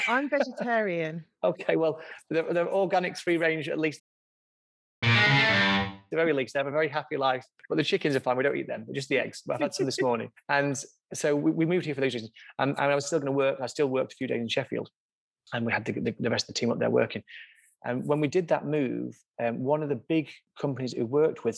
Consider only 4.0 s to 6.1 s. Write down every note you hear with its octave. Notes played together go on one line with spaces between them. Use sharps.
A#2
G#3
C#3
A3
G2